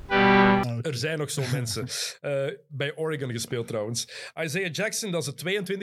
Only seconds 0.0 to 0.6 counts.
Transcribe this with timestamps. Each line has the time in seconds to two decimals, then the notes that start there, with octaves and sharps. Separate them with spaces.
0.10 B2 G3 G4 B4